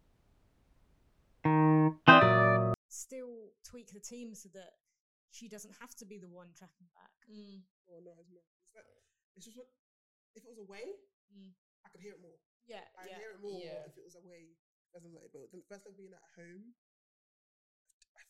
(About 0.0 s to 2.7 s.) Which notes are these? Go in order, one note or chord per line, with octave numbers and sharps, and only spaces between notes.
D#3
E3 C4 C5 D5 E5 D#6
A#2 F#3 D5